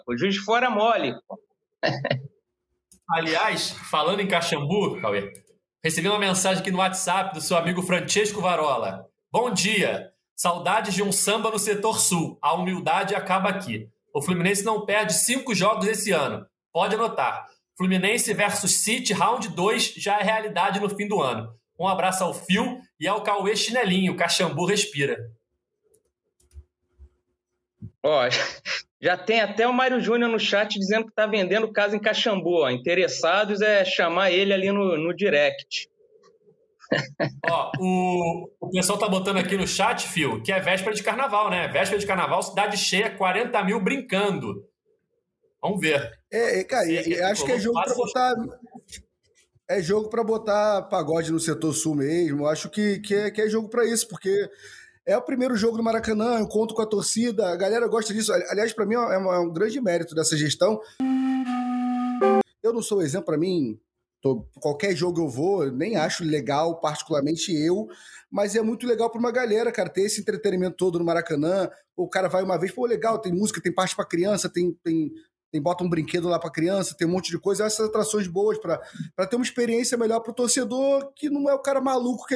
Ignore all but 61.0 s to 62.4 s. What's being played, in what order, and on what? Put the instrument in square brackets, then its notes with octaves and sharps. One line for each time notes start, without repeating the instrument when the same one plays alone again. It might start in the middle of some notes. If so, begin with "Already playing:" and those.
Already playing: [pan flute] C4
B3
[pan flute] A3 [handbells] G4 C5 G5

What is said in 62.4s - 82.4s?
Eu não sou exemplo, para mim, tô, qualquer jogo eu vou, nem acho legal, particularmente eu, mas é muito legal para uma galera, cara, ter esse entretenimento todo no Maracanã. O cara vai uma vez, pô, legal, tem música, tem parte para criança, tem, tem, tem bota um brinquedo lá para criança, tem um monte de coisa, essas atrações boas para ter uma experiência melhor para o torcedor que não é o cara maluco que